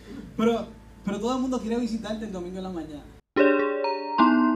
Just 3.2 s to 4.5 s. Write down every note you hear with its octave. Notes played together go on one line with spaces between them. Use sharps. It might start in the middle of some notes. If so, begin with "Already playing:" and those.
D4 G4 G#4 C#5 D5
G#4
A#5
B3 D#4 E4 C6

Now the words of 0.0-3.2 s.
pero, pero todo el mundo quiere visitarte el domingo en la mañana.